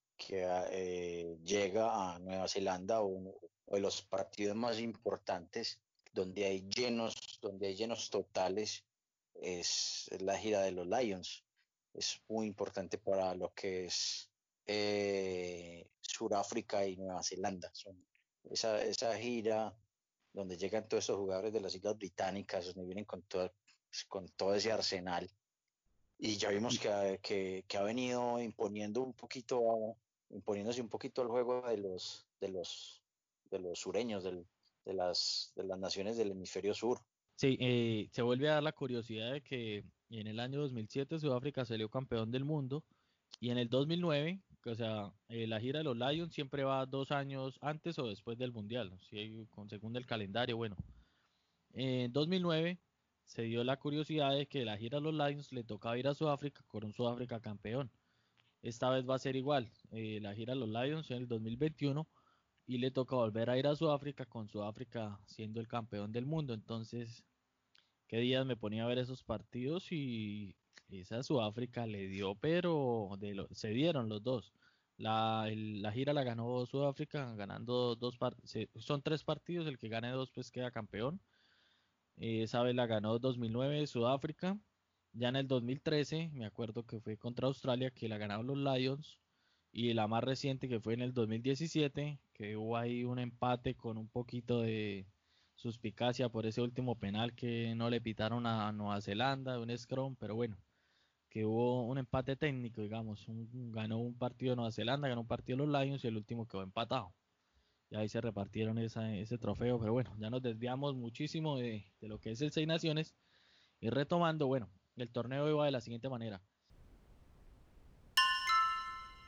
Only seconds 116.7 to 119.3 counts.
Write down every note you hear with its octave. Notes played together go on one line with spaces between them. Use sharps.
C6 F#6 A6 F7 F#7
E6 C7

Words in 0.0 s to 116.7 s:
eh, llega a Nueva Zelanda o, o de los partidos más importantes donde hay llenos, donde hay llenos totales, es, la gira de los Lions. Es muy importante para lo que es eh, Sudáfrica y Nueva Zelanda. esa, esa gira donde llegan todos esos jugadores de las Islas Británicas, donde vienen con todo, con todo ese arsenal. Y ya vimos que, que, ha venido imponiendo un poquito, imponiéndose un poquito el juego de los, de los, de los sureños, del, de las, de las naciones del hemisferio sur. Sí, eh, se vuelve a dar la curiosidad de que en el año 2007 Sudáfrica salió campeón del mundo y en el 2009, o sea, eh, la gira de los Lions siempre va dos años antes o después del Mundial, según el calendario, bueno. En 2009 se dio la curiosidad de que la gira de los Lions le tocaba ir a Sudáfrica con un Sudáfrica campeón. Esta vez va a ser igual, eh, la gira de los Lions en el 2021 y le toca volver a ir a Sudáfrica con Sudáfrica siendo el campeón del mundo. Entonces, qué días me ponía a ver esos partidos y esa Sudáfrica le dio, pero de se dieron los dos. La, gira la ganó Sudáfrica ganando dos son tres partidos, el que gane dos pues queda campeón. Esa vez la ganó 2009 Sudáfrica. Ya en el 2013 me acuerdo que fue contra Australia que la ganaron los Lions. Y la más reciente que fue en el 2017 que hubo ahí un empate con un poquito de suspicacia por ese último penal que no le pitaron a Nueva Zelanda, un scrum, pero bueno, que hubo un empate técnico, digamos, ganó un partido Nueva Zelanda, ganó un partido los Lions y el último quedó empatado. Y ahí se repartieron ese trofeo, pero bueno, ya nos desviamos muchísimo de, de lo que es el Seis Naciones. Y retomando, bueno, el torneo iba de la siguiente manera.